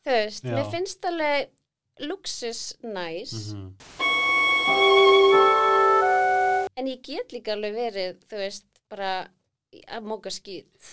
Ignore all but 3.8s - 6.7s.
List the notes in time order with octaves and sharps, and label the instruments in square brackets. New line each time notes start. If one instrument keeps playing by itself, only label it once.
[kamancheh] C#6
[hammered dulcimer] G4 C5 E5
[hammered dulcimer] G4 C5 D5 [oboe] A4
[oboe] F#5